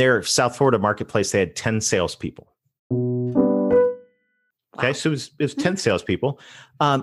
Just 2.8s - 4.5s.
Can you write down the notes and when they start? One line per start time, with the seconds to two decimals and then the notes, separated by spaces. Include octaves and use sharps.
2.91 B2
3.35 G3 B3 D4
3.71 B4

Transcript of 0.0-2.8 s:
their South Florida marketplace, they had 10 salespeople.